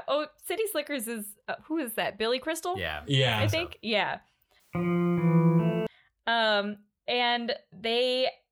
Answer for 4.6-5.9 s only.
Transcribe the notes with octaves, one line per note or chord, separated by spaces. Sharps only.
F3
E3
A3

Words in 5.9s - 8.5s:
Um, and they